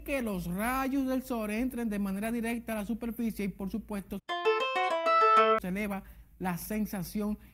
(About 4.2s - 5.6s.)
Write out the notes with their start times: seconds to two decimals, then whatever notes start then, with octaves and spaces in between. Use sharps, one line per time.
4.29 F4
4.45 A4
4.60 C5
4.76 F#4
4.90 E4
5.06 E5
5.21 A4
5.37 A3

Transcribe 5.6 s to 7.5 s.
se eleva la sensación